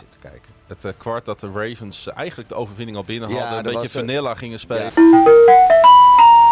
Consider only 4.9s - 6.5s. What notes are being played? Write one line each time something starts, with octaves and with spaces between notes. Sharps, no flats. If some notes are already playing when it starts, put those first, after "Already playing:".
E4
G5
A#4
F#5
E5
B5
A#5